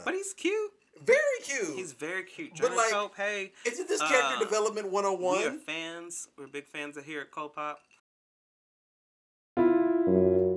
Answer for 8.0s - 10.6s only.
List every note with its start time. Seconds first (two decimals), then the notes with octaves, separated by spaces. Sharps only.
9.57 E4 F4
10.07 F#2